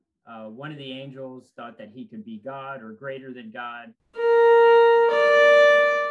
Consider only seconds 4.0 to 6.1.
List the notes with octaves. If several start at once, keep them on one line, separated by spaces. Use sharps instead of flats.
A#4
D5